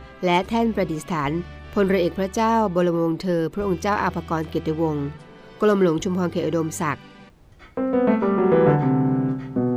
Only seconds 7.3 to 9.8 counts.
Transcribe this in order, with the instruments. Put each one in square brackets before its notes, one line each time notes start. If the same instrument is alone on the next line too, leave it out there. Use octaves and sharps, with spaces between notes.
[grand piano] C4
B3
A3
G3
F#3
E3
D3
C3
B2